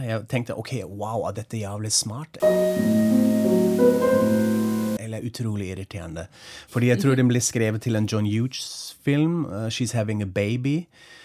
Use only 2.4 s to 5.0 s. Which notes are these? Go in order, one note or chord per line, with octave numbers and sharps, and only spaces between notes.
F#3 D#5
A2
C4
F#3
C4 B4
C5
A2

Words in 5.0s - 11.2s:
eller utrolig irriterende? Fordi jeg tror den ble skrevet til en John Hughes-film, uh, 'She's Having a Baby',